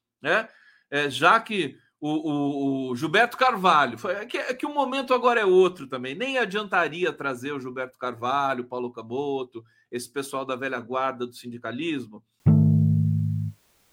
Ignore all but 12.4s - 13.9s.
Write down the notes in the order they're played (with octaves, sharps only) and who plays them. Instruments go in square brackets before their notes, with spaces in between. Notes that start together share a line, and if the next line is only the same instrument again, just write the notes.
[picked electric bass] G#2 D#3 A3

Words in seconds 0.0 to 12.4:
Né? É, já que o, o, o, Gilberto Carvalho, foi, é, que, é que o momento agora é outro também, nem adiantaria trazer o Gilberto Carvalho, Paulo Camoto, esse pessoal da velha guarda do sindicalismo,